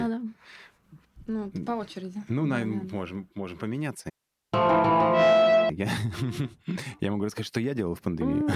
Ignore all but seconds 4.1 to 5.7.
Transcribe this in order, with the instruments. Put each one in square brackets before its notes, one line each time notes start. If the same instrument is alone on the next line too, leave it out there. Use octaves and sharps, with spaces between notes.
[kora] F3 A3
E3
E3
F3
[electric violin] E5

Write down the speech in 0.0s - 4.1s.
Да, да. Ну, по очереди. Ну, на, можем, можем поменяться.